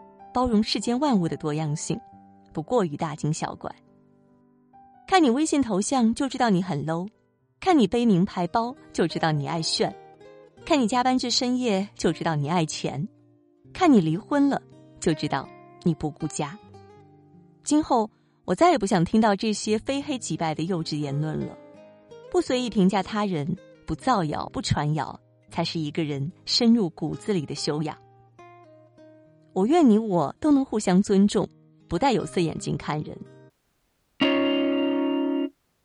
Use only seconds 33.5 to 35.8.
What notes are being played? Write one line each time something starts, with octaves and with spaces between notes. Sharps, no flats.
C#4 D#4 F4 C#5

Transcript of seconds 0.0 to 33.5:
包容世间万物的多样性，不过于大惊小怪。看你微信头像就知道你很 low，看你背名牌包就知道你爱炫，看你加班至深夜就知道你爱钱，看你离婚了就知道你不顾家。今后我再也不想听到这些非黑即白的幼稚言论了。不随意评价他人，不造谣，不传谣。才是一个人深入骨子里的修养。我愿你我都能互相尊重，不带有色眼镜看人；